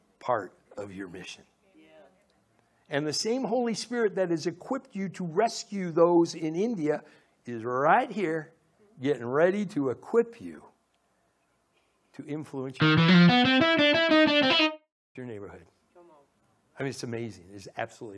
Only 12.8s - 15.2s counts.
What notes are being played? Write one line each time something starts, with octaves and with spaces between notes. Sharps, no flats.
D#3
E3
F#3
F3
B3
C4
E4
D4
E4
D#4
D4
C4
E4
D#4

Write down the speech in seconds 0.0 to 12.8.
part of your mission. And the same Holy Spirit that has equipped you to rescue those in India is right here, getting ready to equip you to influence